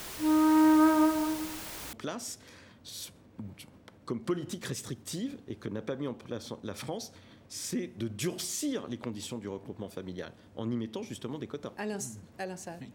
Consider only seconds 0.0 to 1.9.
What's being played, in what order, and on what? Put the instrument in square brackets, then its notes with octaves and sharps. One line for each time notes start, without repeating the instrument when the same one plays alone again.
[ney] D#4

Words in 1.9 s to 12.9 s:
place comme politique restrictive et que n'a pas mis en place la France, c'est de durcir les conditions du regroupement familial en y mettant justement des quotas. Alain, Alain